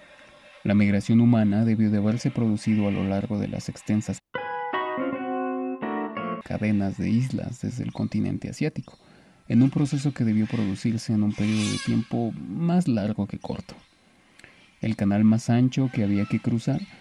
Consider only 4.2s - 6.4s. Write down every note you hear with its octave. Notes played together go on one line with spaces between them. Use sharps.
B4 G#5
D#4 F#4 D#5 B5 C#6
C4 C#4 F4
C4 F#4 F#5
A3 D4 E4 F#4 A#4
F3 A3 A#3 C#5